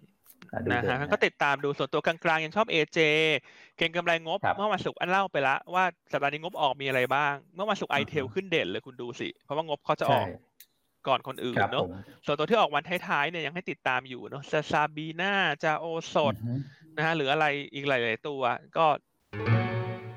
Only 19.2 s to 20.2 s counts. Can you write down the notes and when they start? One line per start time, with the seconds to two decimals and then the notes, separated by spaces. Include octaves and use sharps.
19.33 G#2
19.40 A3
19.46 A#2
19.52 F#3